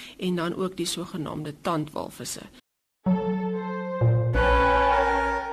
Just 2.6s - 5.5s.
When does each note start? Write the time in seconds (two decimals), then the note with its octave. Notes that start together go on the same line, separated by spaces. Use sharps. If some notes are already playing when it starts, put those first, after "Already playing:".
3.06 F#3 A4
3.54 C5
4.01 A#2
4.34 A#1 C#4 B4 G5 A5
4.91 A#4